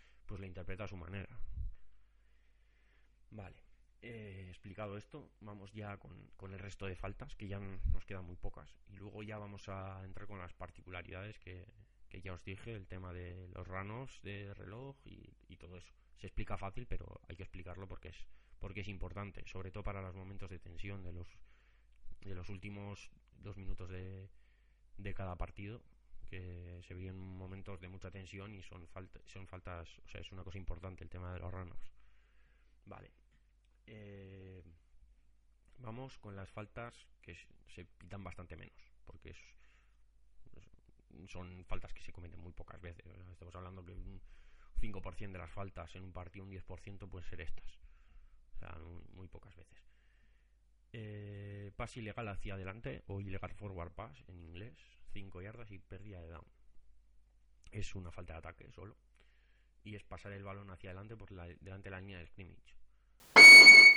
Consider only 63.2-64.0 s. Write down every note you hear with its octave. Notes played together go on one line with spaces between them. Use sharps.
C#7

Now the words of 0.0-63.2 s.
pues la interpreta a su manera. Vale. Eh, explicado esto, vamos ya con, el resto de faltas, que ya nos quedan muy pocas. Y luego ya vamos a entrar con las particularidades que, ya os dije, el tema de los ranos de reloj y, todo eso. Se explica fácil, pero hay que explicarlo porque es, porque es importante, sobre todo para los momentos de tensión de los, de los últimos dos minutos de, de cada partido, que se viven momentos de mucha tensión y son, son faltas, o sea, es una cosa importante el tema de los ranos. Vale, eh, vamos con las faltas que se pitan bastante menos, porque son faltas que se cometen muy pocas veces. Estamos hablando que un 5% de las faltas en un partido, un 10% pueden ser estas. O sea, muy, pocas veces. Eh, ilegal hacia adelante o ilegal forward pass en inglés, 5 yardas y pérdida de down. Es una falta de ataque solo. Y es pasar el balón hacia adelante por delante de la línea de scrimmage